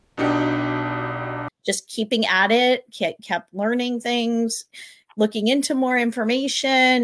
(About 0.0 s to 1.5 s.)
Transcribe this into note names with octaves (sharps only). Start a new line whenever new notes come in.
B1 B2 D4 D#4 G4 C#7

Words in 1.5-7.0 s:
just keeping at it, kept learning things looking into more information.